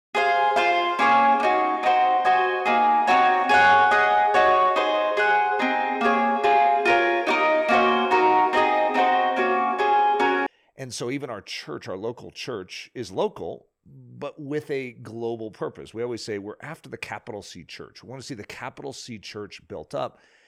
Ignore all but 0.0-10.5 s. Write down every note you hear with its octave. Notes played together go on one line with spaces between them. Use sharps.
G#4 C5 F5
F4 C5 F5
A#3 C#4 G#4 C#5
A#3
D#4 F#4
C4 D#4 F#4 C5
F#4 C5 D#5 G#5
A#3 D#4 G#4
C4 D#4 F#4 C#5
G#4 C#5 F#5
G#4 D#5 F#5
D#4 F#4 C#5
D#4 G#4 C5
G#4 C5 F#5
C4 D#4 G#4
A#3 D#4 G#4 C#5
C4 F4 G#4
F4 A#4 C#5
D#4 F#4 A#4 D#5
A#3 C#4 F#4 C5
D#4 F#4 A#4
C4 D#4 G#4 D#5
C4 D#4 F#4 C5
A#3 C#4 F#4
C#4 G#4 C5
C#4 F#4 A#4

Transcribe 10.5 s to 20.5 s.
And so even our church, our local church, is local, but with a global purpose. We always say we're after the capital C church. We want to see the capital C church built up.